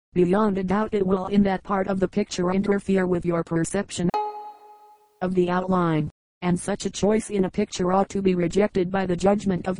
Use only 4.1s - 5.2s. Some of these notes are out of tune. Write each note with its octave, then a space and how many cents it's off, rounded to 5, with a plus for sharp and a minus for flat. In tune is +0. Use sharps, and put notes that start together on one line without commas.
G#4 +15